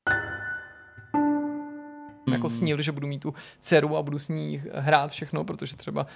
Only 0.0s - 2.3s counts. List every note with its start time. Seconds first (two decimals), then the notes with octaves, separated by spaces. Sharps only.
0.07 F#6 A6
1.14 D4